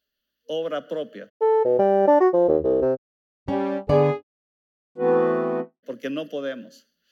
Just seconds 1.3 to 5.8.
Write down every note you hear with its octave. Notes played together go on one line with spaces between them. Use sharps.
A4
B2
G3
D4
F#4
F3
D#2
C2
C3
G3 C#4
D3 B3 G#4 D5
E3 A3 B3 C4 F#4 B4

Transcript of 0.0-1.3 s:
obra propia,